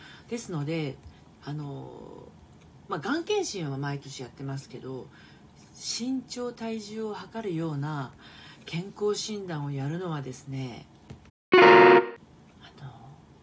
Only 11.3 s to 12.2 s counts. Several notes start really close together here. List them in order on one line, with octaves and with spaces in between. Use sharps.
F#4 F4 A#4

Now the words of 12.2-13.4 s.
あの